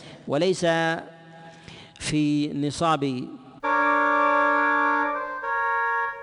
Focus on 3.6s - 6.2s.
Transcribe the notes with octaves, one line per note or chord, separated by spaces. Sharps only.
D4 A#4 C#5 D6
C5
A#4 C#5